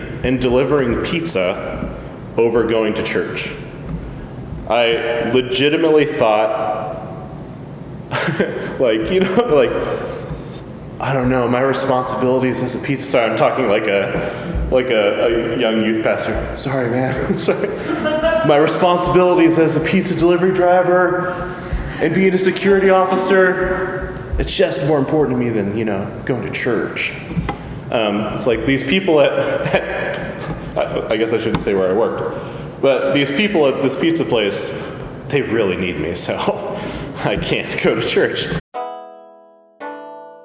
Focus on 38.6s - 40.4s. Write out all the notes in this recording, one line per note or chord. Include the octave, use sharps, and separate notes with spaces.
G#3 B3 E4
E3 A3 D4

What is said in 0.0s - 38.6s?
and delivering pizza over going to church. I legitimately thought, like, you know, like, I don't know, my responsibilities as a pizza sorry, I'm talking like a like a, a young youth pastor. Sorry, man. sorry. My responsibilities as a pizza delivery driver and being a security officer, it's just more important to me than, you know, going to church. Um, it's like these people at, at, I guess I shouldn't say where I worked, but these people at this pizza place, they really need me, so I can't go to church.